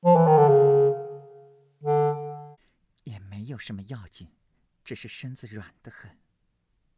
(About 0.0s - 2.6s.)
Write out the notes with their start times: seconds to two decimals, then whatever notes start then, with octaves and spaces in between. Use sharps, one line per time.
0.05 F3
0.16 E3
0.27 D#3
0.37 D3
0.48 C#3
1.83 D3